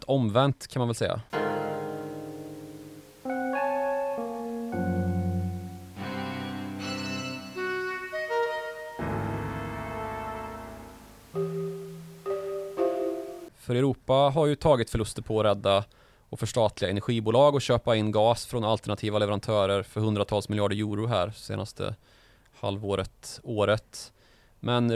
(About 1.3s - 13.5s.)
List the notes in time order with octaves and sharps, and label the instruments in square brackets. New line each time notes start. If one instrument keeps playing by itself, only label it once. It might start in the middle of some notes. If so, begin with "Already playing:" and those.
[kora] G#2 D3 D#3 F4
[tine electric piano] C4 F#5
C#5 G#5 A5
A#3
F#2 F3 F#5
[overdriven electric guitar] G2 [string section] C3 C4 F#4
[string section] C3 E6 F#6
[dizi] F#4
D#5
A#4
D#5
[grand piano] G#1 D2 E3 [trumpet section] A3 A#3 A4
[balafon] E3 G4
G4 D5
E4 F4 G4 C5 E5 F5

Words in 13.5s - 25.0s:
För Europa har ju tagit förluster på att rädda och förstatliga energibolag och köpa in gas från alternativa leverantörer för hundratals miljarder euro här senaste halvåret, året. Men